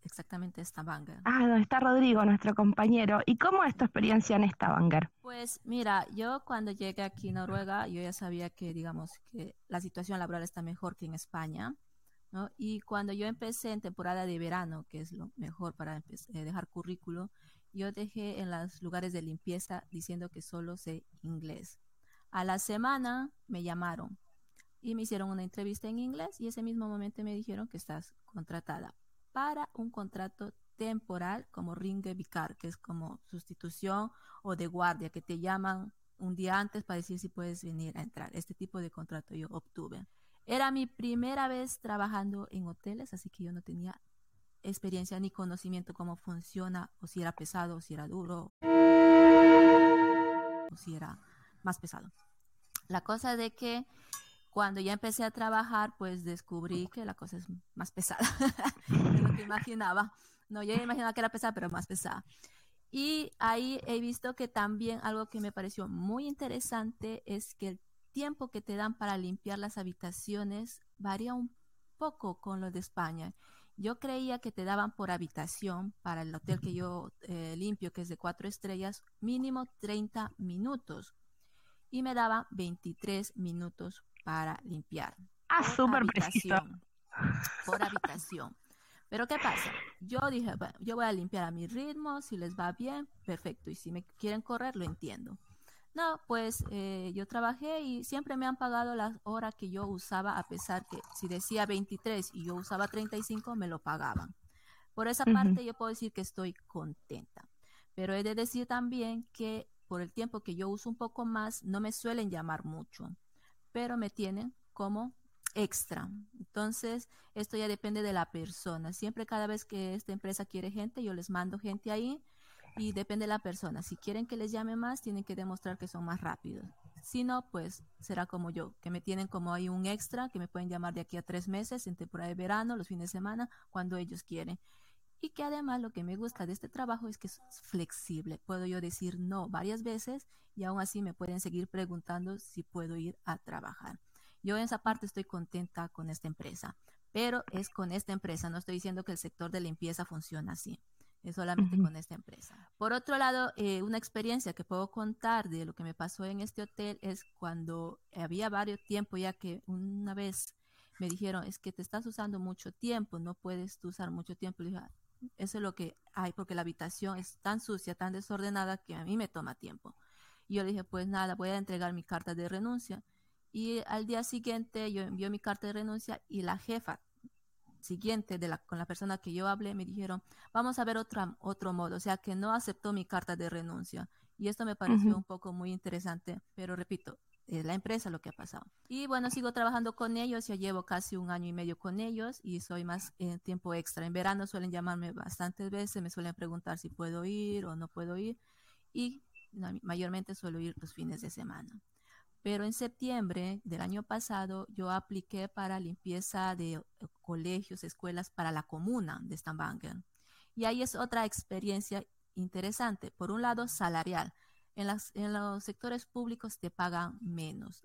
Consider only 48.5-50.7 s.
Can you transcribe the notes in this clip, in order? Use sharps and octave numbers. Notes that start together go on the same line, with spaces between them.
E4 A#4